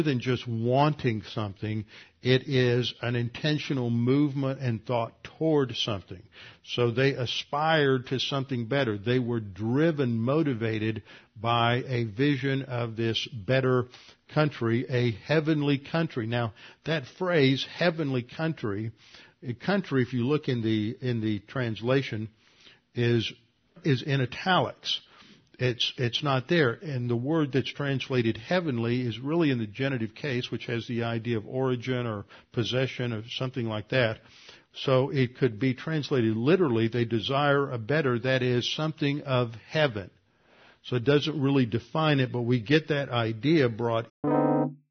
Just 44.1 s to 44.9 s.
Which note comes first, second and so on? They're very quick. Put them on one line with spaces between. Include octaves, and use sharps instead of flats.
D3 B3 D#4 C4